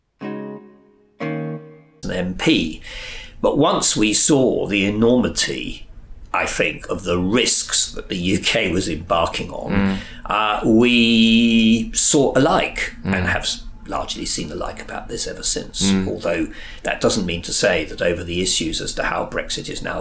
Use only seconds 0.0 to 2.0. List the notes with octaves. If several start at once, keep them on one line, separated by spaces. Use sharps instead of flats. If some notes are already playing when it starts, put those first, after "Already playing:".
C#3 G#3 D#4 F#4
D#3 A#3 C#4